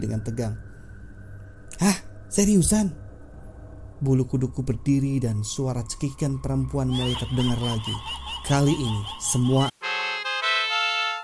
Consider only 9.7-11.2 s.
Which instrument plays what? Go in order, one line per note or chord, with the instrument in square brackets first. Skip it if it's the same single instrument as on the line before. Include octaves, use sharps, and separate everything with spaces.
[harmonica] F#3 A4 C5 [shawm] G#4
[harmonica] G#4 [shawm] C5
[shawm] A4 [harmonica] B4 C5 E5
[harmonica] F5 A5 E6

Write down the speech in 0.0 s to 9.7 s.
dengan tegang Hah? Seriusan? Bulu kuduku berdiri dan suara cekikan perempuan mulai terdengar lagi Kali ini semua